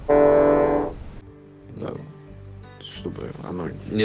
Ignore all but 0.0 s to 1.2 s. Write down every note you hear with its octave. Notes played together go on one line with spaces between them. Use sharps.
E2 G2 D3